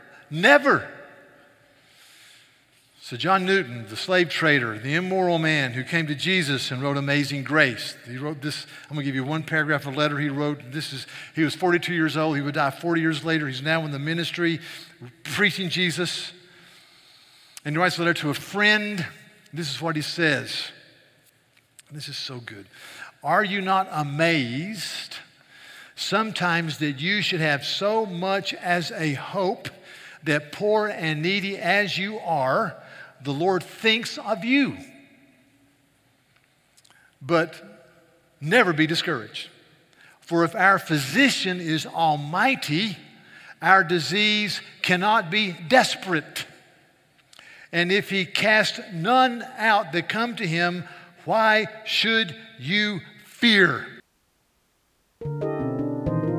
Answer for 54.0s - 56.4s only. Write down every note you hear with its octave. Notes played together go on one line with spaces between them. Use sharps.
D3 A#4
E4 G4 A4 D#5
B2 C4 C#4
D4
A#2 D#3 E3 C5 D#5
F4 A#4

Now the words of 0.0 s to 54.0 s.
never. So, John Newton, the slave trader, the immoral man who came to Jesus and wrote Amazing Grace. He wrote this. I'm going to give you one paragraph of a letter he wrote. This is, he was 42 years old. He would die 40 years later. He's now in the ministry preaching Jesus. And he writes a letter to a friend. This is what he says. This is so good. Are you not amazed? sometimes that you should have so much as a hope that poor and needy as you are, the Lord thinks of you. But never be discouraged. For if our physician is almighty, our disease cannot be desperate. And if he cast none out that come to him, why should you fear?